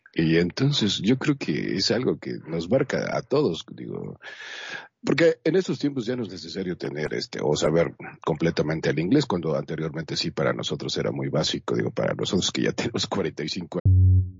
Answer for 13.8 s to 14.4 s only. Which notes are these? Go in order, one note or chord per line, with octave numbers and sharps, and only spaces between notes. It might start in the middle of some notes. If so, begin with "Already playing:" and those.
F#2